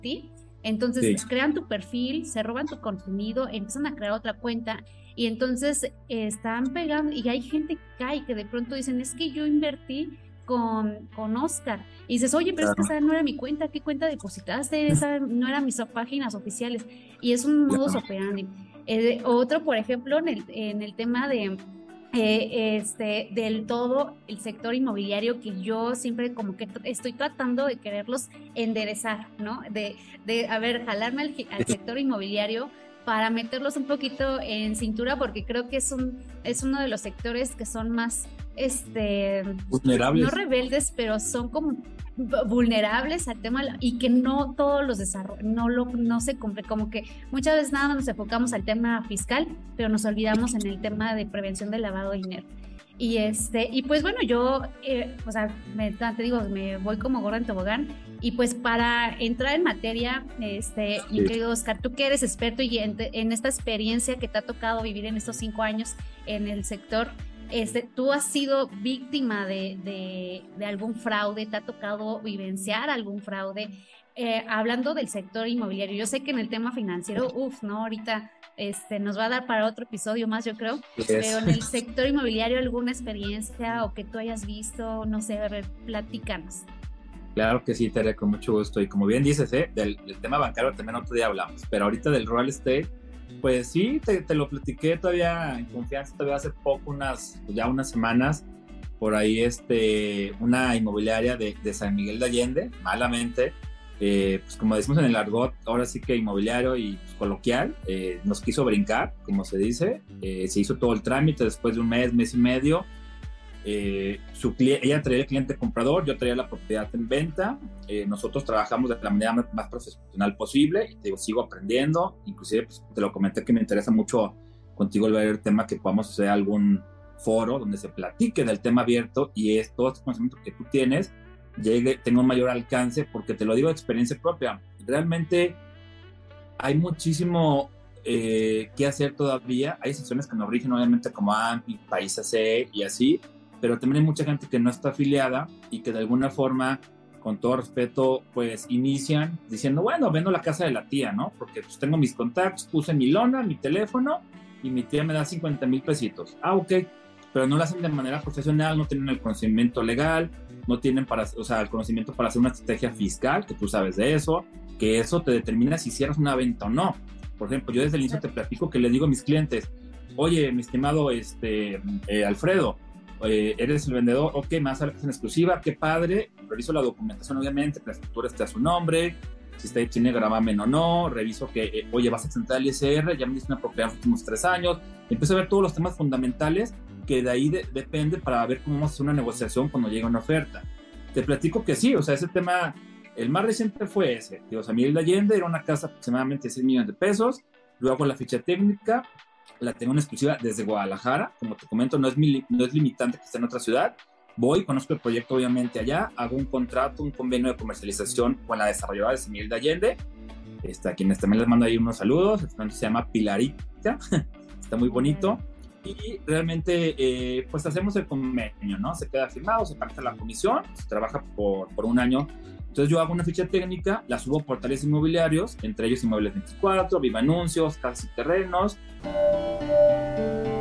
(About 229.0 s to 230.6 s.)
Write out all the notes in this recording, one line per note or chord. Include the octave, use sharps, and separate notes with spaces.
F2 D4
F2 E4
C3 D4
C3
A3
C3